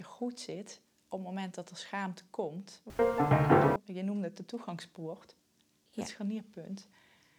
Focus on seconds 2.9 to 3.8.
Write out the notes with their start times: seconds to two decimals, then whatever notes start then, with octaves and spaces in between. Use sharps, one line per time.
2.99 A#3 A#4 C5
3.18 D3 A5
3.31 D2 D#4
3.50 G2 D3 E3 F3 A3 G4
3.62 C#3 G3